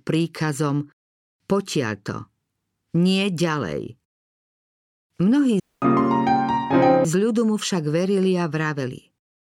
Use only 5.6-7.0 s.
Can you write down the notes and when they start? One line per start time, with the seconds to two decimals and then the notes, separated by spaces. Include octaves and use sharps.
5.82 C#3 G3 A#3 F4 D#6
5.97 C6
6.11 A#5
6.27 G5
6.49 A#5
6.70 C#3 F3 C4 D#4 G#5
6.82 G5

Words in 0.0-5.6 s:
príkazom potiaľ to, nie ďalej. Mnohí